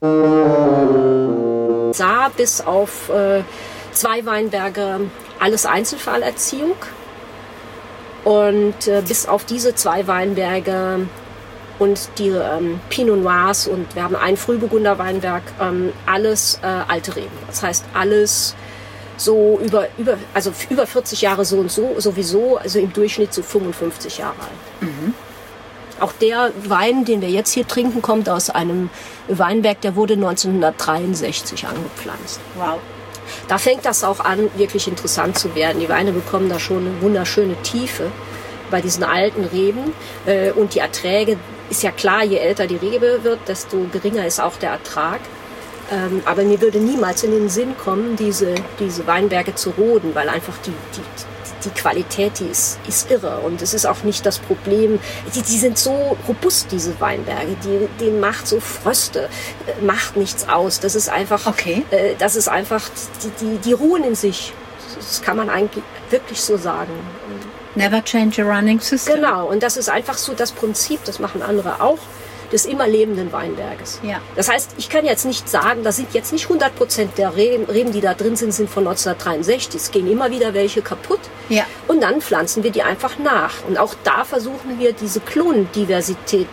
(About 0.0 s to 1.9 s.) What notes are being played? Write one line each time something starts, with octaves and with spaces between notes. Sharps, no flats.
D#3
D#3
D3
C#3
C3
A#2
A#2